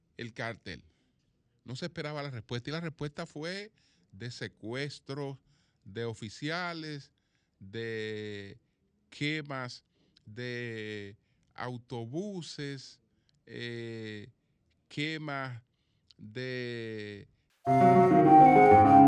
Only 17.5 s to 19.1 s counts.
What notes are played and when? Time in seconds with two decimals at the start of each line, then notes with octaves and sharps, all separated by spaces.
17.66 C3 F5
17.80 F#3
17.95 F#3
18.11 D#3
18.26 D#3 G5
18.41 C4
18.46 F#5
18.56 G#3
18.66 G#2 G5
18.85 C#3 G5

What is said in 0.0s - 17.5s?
el cártel. No se esperaba la respuesta y la respuesta fue de secuestros de oficiales, de quemas de autobuses, eh, quemas de